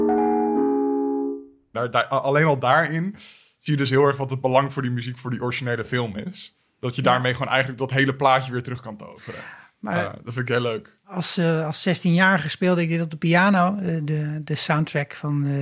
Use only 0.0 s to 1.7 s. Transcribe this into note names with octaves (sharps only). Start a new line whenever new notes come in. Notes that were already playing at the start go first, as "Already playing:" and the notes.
Already playing: A#3 D#4 G#4
F#5
G#5
C#4 F4 G#4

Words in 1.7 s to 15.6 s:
Daar, daar, alleen al daarin zie je dus heel erg wat het belang voor die muziek voor die originele film is. Dat je daarmee gewoon eigenlijk dat hele plaatje weer terug kan toveren. Maar uh, dat vind ik heel leuk. Als, uh, als 16-jarige speelde ik dit op de piano, uh, de, de soundtrack van